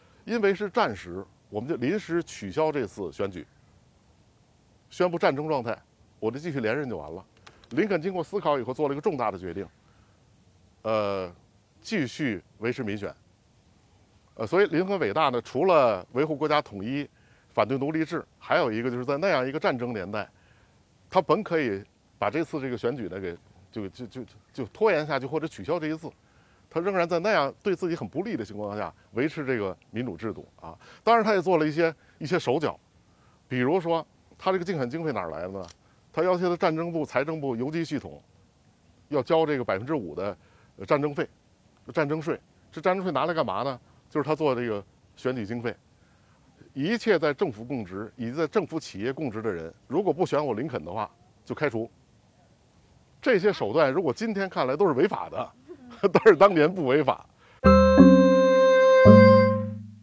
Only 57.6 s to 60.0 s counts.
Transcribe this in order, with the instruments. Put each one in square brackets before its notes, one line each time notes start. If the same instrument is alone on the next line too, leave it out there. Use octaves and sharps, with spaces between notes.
[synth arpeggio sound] D#2 G3 E6 [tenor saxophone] C5
[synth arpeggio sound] F#3 C4 C#4
G#2 G3 A3